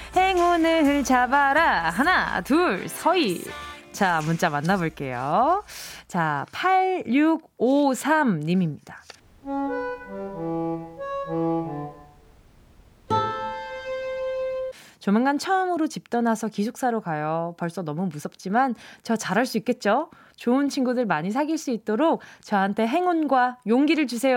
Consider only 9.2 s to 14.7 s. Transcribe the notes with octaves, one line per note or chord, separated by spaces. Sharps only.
C#4
B4
G3
E3
C#5
E3
D3
A4 C5